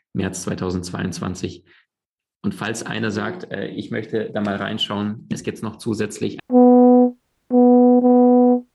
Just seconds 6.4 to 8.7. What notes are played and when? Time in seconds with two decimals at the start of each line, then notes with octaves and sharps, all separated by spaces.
6.52 B3
7.52 B3
8.02 B3